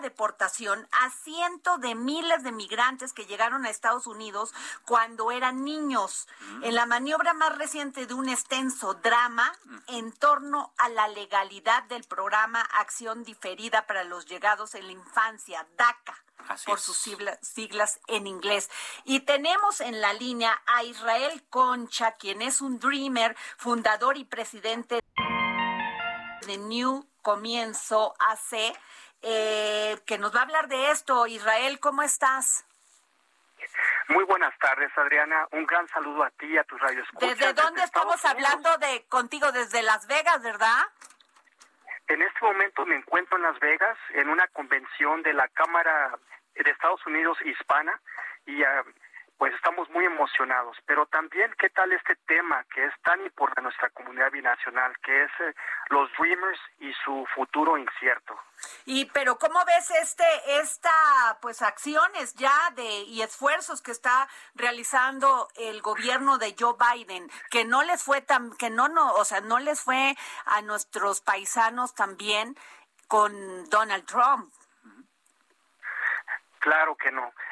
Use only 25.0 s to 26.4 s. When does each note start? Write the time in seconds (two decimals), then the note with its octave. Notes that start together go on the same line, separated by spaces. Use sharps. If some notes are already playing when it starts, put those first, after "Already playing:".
25.18 F#3 A#3 D#4 C6
25.39 C6
25.59 A#5
25.80 A5
26.00 F5